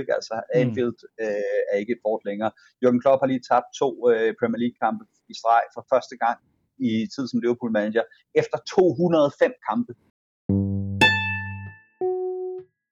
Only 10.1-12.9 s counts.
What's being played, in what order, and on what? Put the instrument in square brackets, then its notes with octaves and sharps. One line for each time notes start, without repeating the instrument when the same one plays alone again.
[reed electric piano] G2
[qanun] A5
[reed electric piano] F#4